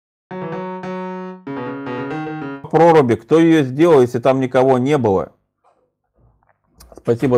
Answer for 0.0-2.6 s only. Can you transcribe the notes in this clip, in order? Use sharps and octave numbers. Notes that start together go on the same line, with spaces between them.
F#3
E3
F#3
F#3
C#3
B2
C#3
B2
C#3
D#3
D#3
C#3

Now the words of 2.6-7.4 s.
проруби. Кто ее сделал, если там никого не было? Спасибо